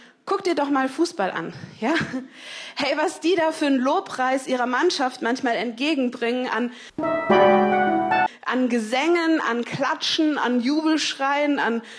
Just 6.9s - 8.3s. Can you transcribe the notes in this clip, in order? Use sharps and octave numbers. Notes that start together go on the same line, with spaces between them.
D#4 E5
G#3 F#4 G#4 D5 G5 B5
G5
F#5
E4
F#5 A5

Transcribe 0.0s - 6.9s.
guck dir doch mal Fußball an, ja? Hey, was die da für einen Lobpreis ihrer Mannschaft manchmal entgegenbringen an,